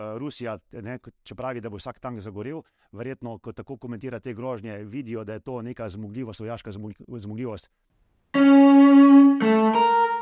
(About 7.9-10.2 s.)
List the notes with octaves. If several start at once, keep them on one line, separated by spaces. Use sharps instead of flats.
C#4
A3
A#4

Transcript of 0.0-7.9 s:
Rusija, ne, če pravi, da bo vsak tank zagorel, verjetno, ko tako komentira te grožnje, vidijo, da je to neka zmogljivost, vojaška zmogljivost,